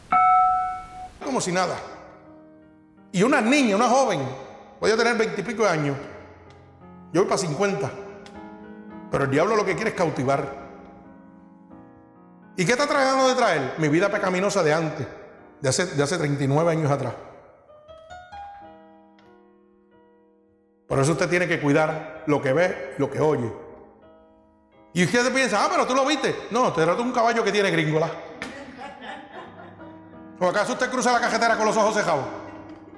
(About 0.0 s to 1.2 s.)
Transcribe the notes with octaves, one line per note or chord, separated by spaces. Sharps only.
F#5 E6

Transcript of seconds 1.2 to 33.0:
como si nada. Y una niña, una joven, voy a tener veintipico de años, yo voy para cincuenta, pero el diablo lo que quiere es cautivar. ¿Y qué está tratando de traer? Mi vida pecaminosa de antes, de hace, de hace 39 años atrás. Por eso usted tiene que cuidar lo que ve, lo que oye. Y usted piensa, ah, pero tú lo viste. No, te trata un caballo que tiene gringola. ¿O acaso usted cruza la cajetera con los ojos cejados?